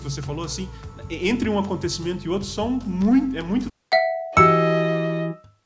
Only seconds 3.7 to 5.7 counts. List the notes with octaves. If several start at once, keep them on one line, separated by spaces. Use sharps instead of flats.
E5 F#5
E3 F#4 G4 D#5 E6 C#7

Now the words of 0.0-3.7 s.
você falou assim, entre um acontecimento e outro são muito, é muito